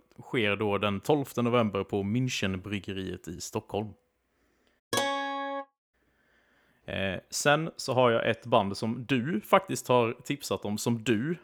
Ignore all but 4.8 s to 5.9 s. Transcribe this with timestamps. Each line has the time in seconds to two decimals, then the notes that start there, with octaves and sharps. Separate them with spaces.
4.93 C#4 C#5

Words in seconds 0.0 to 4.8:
sker då den 12 november på Münchenbryggeriet i Stockholm.